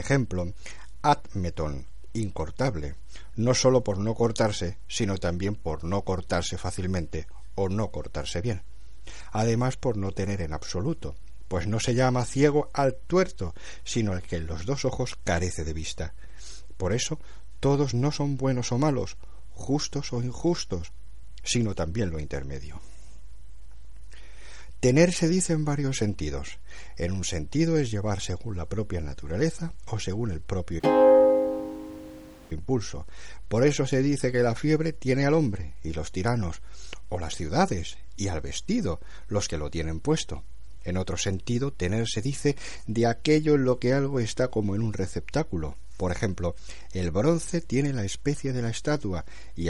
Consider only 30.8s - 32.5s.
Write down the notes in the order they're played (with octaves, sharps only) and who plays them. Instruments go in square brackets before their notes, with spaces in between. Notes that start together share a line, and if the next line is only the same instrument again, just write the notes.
[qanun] C4 D#4 G#4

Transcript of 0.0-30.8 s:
ejemplo, atmeton, incortable, no sólo por no cortarse, sino también por no cortarse fácilmente o no cortarse bien. Además por no tener en absoluto, pues no se llama ciego al tuerto, sino al que en los dos ojos carece de vista. Por eso, todos no son buenos o malos, justos o injustos, sino también lo intermedio. Tener se dice en varios sentidos. En un sentido es llevar según la propia naturaleza o según el propio